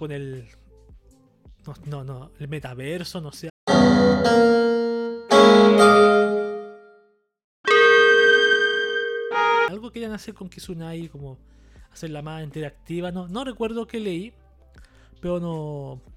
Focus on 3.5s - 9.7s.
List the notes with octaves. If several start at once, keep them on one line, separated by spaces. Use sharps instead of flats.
E2 G2 C#3
A#3
G#3 A#3 C#4 E4
D#5 F5 D6
G#4 A#4 G6
G#4 A#4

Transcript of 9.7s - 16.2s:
algo querían hacer con Kizunai como hacerla más interactiva. No, no recuerdo que leí, pero no.